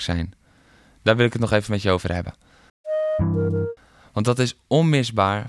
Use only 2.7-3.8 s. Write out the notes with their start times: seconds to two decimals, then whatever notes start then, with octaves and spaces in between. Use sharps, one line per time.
2.86 D#5
3.19 G2 E3
3.35 A#4
3.52 A#4